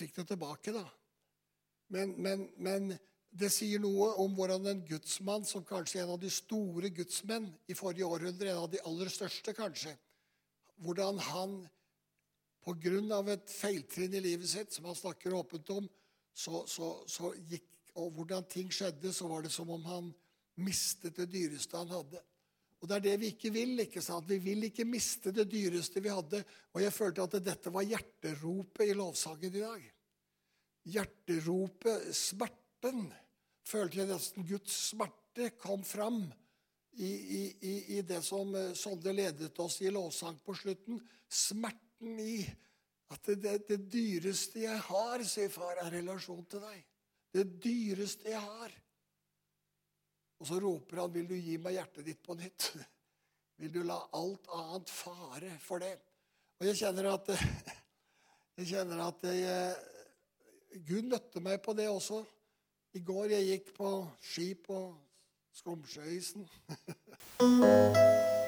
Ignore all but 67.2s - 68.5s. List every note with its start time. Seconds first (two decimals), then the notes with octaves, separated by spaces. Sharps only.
67.40 B3
67.62 G#2
67.95 E5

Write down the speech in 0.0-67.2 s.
fikk det tilbake, da. Men, men, men det sier noe om hvordan en gudsmann, som kanskje er en av de store gudsmenn i forrige århundre, en av de aller største kanskje, hvordan han pga. et feiltrinn i livet sitt, som han snakker åpent om, så, så, så gikk, og hvordan ting skjedde, så var det som om han mistet det dyreste han hadde. Og Det er det vi ikke vil. ikke sant? Vi vil ikke miste det dyreste vi hadde. Og jeg følte at dette var hjerteropet i lovsangen i dag. Hjerteropet, smerten følte jeg nesten Guds smerte kom fram i, i, i det som Sondre Sonde ledet oss i lovsang på slutten. Smerten i at det, det, det, dyreste jeg har, sier far, er relasjon til deg. Det dyreste jeg har. Og så roper han, 'Vil du gi meg hjertet ditt på nytt?' 'Vil du la alt annet fare for det?' Og jeg kjenner at, jeg kjenner at jeg, eh, Gud møtte meg på det også. I går jeg gikk på ski på Skomsjøisen.